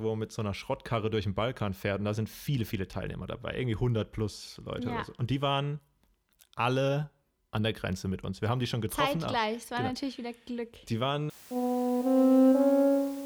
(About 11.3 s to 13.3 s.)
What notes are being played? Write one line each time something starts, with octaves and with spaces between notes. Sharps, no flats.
B3
C4
C#4